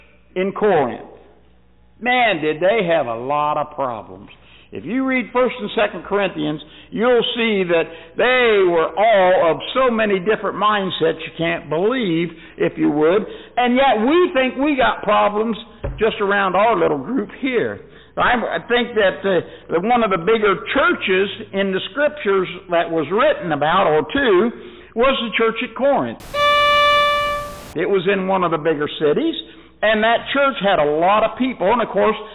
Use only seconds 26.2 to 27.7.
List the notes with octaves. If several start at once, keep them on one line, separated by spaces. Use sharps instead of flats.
D5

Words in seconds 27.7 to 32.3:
It was in one of the bigger cities. And that church had a lot of people, and of course,